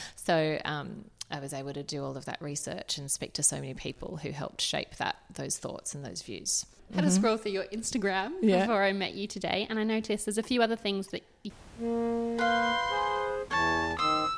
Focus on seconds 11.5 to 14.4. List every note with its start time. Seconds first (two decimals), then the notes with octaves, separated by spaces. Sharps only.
11.78 A#3
12.38 B4 F5 C6 G6
12.91 G#4 C5
13.51 E2 E3 C#5 A5
13.99 D#3 C5 C6 D#6 E6